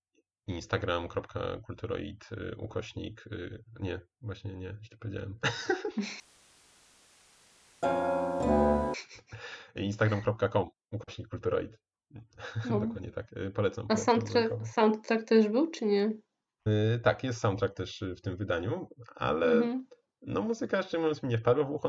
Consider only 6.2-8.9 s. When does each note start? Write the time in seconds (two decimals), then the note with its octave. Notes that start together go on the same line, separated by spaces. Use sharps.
7.83 F2 C#4 F5
8.40 D2 D3 B3